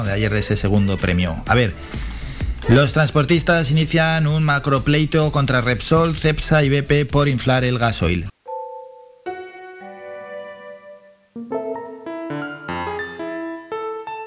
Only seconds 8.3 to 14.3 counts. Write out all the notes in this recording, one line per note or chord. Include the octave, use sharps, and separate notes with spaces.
B4 C5 A5
F#4
G3 B4 D5
A#3
C4 A4 A#4 E5
A#5
E4
D3
F6
F2
G#4
A6
E4
A4
A5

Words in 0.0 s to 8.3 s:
De ayer de ese segundo premio. A ver. Los transportistas inician un macropleito contra Repsol, Cepsa y BP por inflar el gasoil.